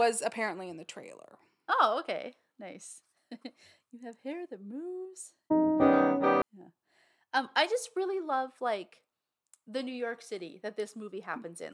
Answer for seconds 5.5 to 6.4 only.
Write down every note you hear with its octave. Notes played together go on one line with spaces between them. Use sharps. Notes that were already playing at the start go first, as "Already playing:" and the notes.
Already playing: D#4
D#3 G3 B3 C#4 D#4 G4
D#3 G3 B3 D#4 G4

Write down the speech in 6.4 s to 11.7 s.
Yeah. Um, I just really love like the New York City that this movie happens in.